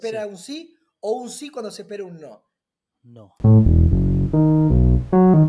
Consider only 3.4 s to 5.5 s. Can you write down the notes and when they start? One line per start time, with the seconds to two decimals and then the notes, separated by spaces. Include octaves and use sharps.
3.44 A2
3.65 E1
3.91 F#1
4.33 D#3
4.70 B1
5.13 F#3
5.34 D#3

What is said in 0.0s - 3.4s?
espera un sí o un sí cuando se espera un no. No.